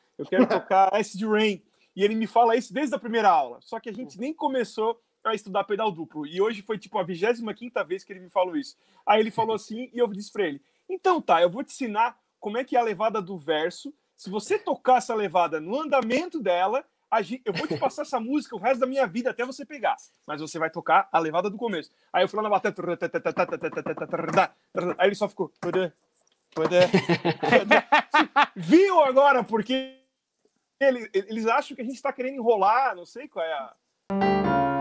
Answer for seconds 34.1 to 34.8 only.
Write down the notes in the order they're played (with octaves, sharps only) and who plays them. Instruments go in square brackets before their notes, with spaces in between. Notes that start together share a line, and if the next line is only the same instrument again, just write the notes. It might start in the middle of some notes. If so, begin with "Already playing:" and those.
Already playing: [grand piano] G3
D2 G4
C#3 F4